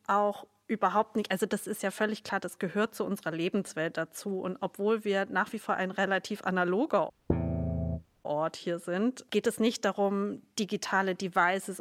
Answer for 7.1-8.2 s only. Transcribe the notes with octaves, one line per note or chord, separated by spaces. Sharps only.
E2 A2 C3